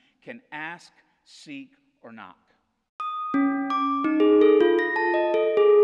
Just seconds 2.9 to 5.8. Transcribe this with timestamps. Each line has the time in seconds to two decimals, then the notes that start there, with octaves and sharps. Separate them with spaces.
3.00 D#6
3.34 C#4
3.70 D6
4.04 D#4
4.20 G#4
4.41 A4
4.61 F4
4.79 A#6
4.96 A5
5.14 D#5
5.34 A4
5.57 G#4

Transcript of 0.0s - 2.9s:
can ask, seek, or knock.